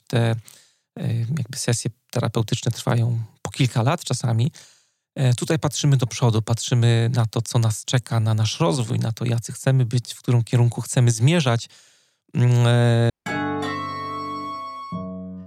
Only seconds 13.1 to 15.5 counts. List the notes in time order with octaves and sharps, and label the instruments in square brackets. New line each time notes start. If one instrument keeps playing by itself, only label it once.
[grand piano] G2 B2 D3 [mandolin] A3 G#4 F#5
[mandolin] C4 E5 [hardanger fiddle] C#6
[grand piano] F#2